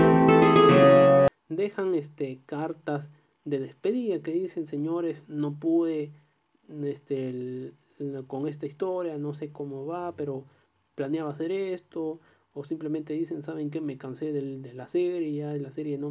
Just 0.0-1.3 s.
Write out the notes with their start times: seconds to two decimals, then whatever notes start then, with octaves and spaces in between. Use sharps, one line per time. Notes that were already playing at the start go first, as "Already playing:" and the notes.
Already playing: E3 A3 C4 G4
0.28 A4
0.42 G#4
0.56 G#4
0.69 C#3 F#3 A#3 C#4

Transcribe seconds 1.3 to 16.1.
dejan este cartas de despedida que dicen señores no pude este con esta historia no sé cómo va pero planeaba hacer esto o simplemente dicen saben que me cansé del, de la serie ya la serie no